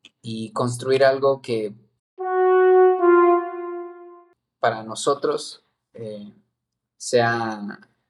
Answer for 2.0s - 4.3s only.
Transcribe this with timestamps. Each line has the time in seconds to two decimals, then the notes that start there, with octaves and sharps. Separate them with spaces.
2.21 F#4
3.01 F4